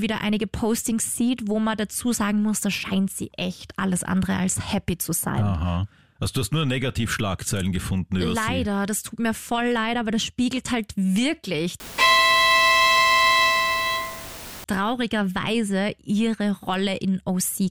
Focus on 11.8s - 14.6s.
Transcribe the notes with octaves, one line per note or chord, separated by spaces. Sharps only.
E5 C6